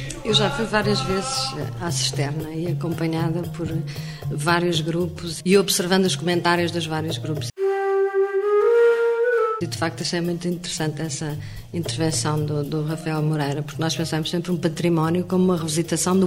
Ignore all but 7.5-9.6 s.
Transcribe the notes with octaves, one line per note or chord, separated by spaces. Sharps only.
G4
G#4
A#4
B4
A#4
A4